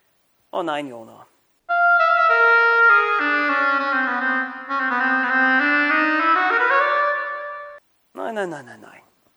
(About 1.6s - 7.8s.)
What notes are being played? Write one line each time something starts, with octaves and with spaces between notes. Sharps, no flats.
F5
E5
F5
E5
A#4
G#4
D4
C#4
C#4
C4
B3
C4
C#4
C4
B3
C4
B3
C4
D4
D#4
E4
F#4
A#4
B4
C#5
D5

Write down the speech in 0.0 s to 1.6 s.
Oh nein, Jona.